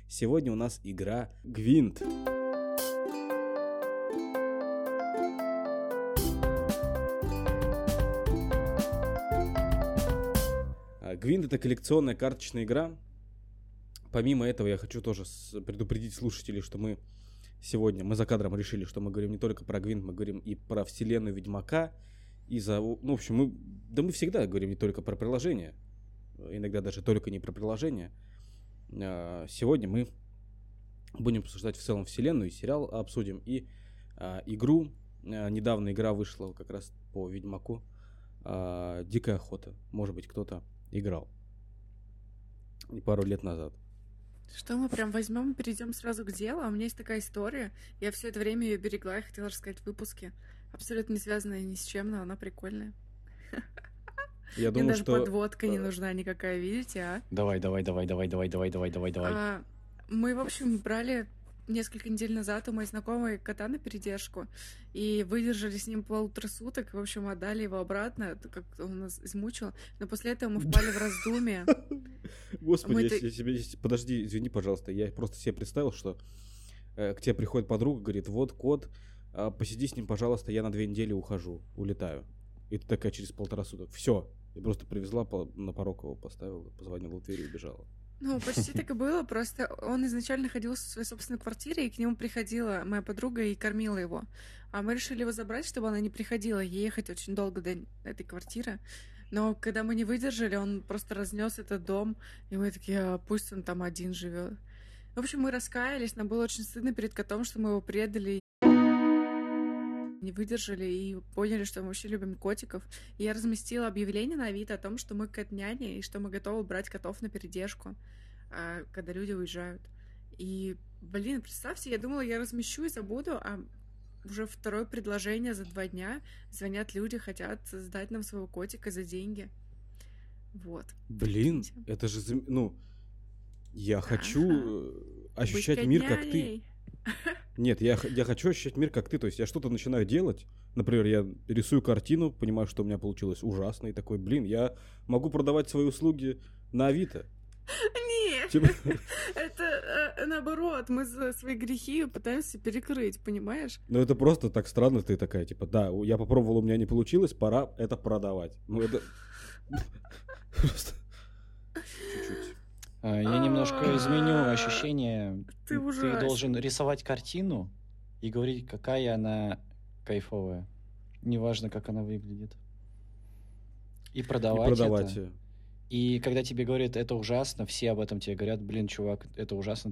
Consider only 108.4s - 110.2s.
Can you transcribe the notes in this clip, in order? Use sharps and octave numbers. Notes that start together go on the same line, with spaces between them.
B3 D#4